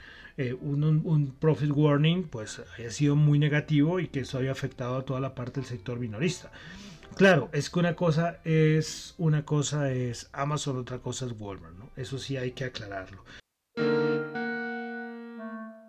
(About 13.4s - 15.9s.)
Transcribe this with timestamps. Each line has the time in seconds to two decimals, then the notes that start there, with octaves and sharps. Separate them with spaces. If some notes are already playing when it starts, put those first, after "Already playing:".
13.77 D3 D#3 A#3 A#4
14.35 A#3 F#5
15.34 A3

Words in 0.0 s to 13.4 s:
eh, un, profit warning, pues había sido muy negativo y que eso había afectado a toda la parte del sector minorista. Claro, es que una cosa es una cosa es Amazon, otra cosa es Walmart, ¿no? Eso sí hay que aclararlo.